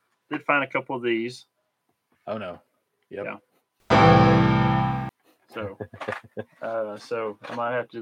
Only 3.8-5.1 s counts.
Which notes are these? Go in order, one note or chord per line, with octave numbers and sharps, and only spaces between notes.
C2 A2 E3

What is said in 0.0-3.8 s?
Did find a couple of these. Oh no. Yep. Yeah.